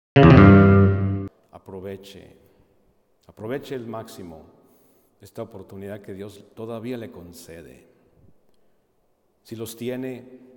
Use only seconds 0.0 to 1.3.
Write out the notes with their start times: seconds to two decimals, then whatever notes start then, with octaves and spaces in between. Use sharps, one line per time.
0.16 C#3
0.23 E2
0.30 C3
0.37 G2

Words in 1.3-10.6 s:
aproveche, aproveche el máximo esta oportunidad que Dios todavía le concede. Si los tiene,